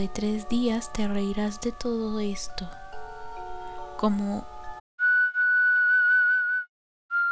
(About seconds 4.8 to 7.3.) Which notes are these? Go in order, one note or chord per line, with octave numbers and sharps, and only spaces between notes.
F#6
F#6
F6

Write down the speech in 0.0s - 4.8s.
de tres días te reirás de todo esto como